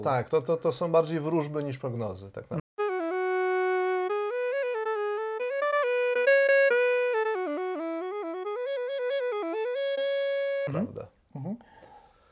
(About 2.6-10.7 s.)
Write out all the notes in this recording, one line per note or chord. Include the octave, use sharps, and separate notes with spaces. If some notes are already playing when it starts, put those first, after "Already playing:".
G#4
F#4
E4
F#4
G#4
B4
C#5
B4
A4
A4
G#4
A4
B4
C#5
D5
D5
B4
B4
C#5
C#5
B4
A4
A4
F#4
D4
F#4
D4
E4
F#4
G#4
E4
F#4
G#4
B4
C#5
B4
C#5
B4
C#5
B4
G#4
E4
A4
B4
C#5
C#5